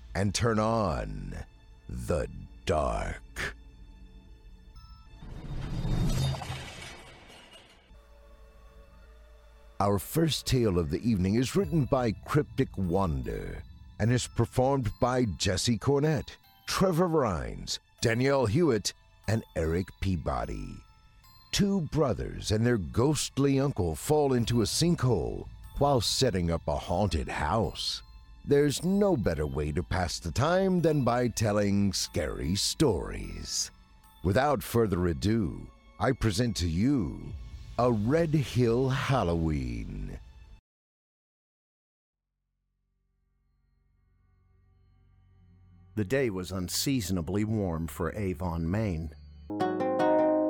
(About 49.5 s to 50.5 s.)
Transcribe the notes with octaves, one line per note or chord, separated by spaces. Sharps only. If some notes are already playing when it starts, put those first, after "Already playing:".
Already playing: G#2
F#3 F#4
C4
D#4 F#4
C4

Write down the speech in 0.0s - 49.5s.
and turn on the dark. Our first tale of the evening is written by Cryptic Wander and is performed by Jesse Cornett, Trevor Rhines, Danielle Hewitt, and Eric Peabody. Two brothers and their ghostly uncle fall into a sinkhole while setting up a haunted house. There's no better way to pass the time than by telling scary stories. Without further ado, I present to you A Red Hill Halloween. The day was unseasonably warm for Avon, Maine.